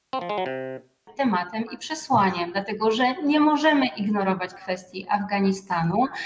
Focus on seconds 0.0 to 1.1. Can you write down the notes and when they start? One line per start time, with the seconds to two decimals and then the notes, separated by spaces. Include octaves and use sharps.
0.13 C4
0.21 F3
0.29 G#3
0.38 F#3
0.46 C3